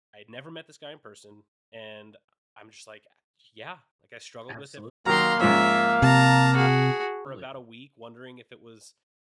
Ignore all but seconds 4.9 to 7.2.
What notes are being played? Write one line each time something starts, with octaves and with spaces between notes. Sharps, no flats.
D#3 F#3 A#3 F5 A#5 C6
G#2 F3 C#4 E5
C3 A5 A#5
F#4 G#4